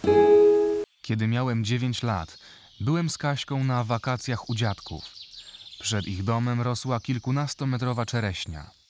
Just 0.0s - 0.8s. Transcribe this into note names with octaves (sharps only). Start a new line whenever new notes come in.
E4 G#4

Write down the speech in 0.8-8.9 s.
Kiedy miałem 9 lat, byłem z Kaśką na wakacjach u dziadków. Przed ich domem rosła kilkunastometrowa czereśnia.